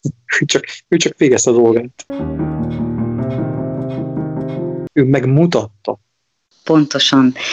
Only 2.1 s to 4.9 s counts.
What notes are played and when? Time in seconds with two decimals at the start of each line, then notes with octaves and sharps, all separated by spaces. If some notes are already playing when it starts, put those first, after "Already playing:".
Already playing: C#4
2.19 D#2
2.39 D#3
2.59 A#2
2.79 A#2
2.98 A#2
3.18 C3
3.38 D#3
3.58 C3
3.77 C3
3.98 D#3
4.17 D#3
4.36 C3
4.56 F3